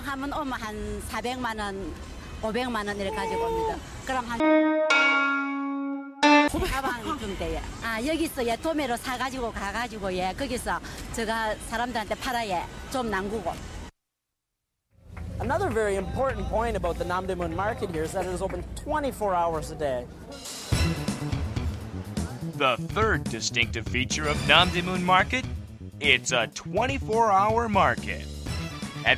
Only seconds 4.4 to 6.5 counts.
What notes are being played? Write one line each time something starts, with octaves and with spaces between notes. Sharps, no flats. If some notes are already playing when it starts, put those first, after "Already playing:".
Already playing: D#4
C#4
D4